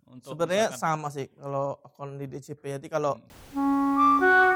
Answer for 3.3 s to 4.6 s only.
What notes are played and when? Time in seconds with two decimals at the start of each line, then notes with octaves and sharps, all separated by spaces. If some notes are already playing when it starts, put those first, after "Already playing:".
3.53 C#4
3.97 D6
4.21 F#4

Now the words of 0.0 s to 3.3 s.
Untuk sebenarnya misalkan- sama sih kalau akun di DJP jadi kalau Hmm.